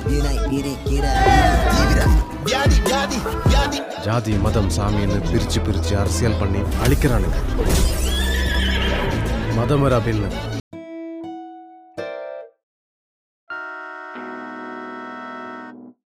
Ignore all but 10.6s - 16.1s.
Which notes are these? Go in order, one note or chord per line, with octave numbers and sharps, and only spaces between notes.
E4
F#5
A#4 C5 D5 E5 G5
D#4 F#4 E5 F6
G#2 B2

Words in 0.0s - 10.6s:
இணை இருக்கிற வியாதி வியாதி வியாதி. ஜாதி மதம் சாமின்னு பிரிச்சு பிரிச்சு அரசியல் பண்ணி அழிக்கிறானுங்க. மதமர் அப்படின்னு